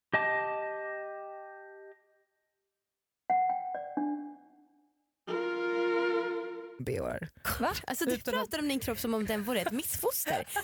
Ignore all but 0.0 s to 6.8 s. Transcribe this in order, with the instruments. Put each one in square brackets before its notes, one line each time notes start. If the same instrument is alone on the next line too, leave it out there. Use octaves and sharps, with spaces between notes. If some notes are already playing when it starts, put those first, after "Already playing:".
[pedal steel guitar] G4 D#5 A5 D6
[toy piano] F#5
G5
D5
D4
[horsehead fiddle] F4 A#4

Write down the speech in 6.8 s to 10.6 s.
bhar. Va? Alltså, du Utan att- pratar om din kropp som om den vore ett missfoster.